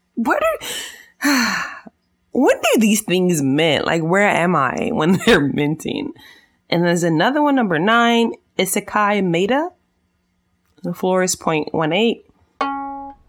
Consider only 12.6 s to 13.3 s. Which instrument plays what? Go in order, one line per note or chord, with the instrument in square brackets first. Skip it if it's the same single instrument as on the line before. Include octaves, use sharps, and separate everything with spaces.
[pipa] C#4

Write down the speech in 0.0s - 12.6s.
what are, what do these things mint? Like, where am I when they're minting? And there's another one, number nine, Isekai Meta. The floor is 0.18.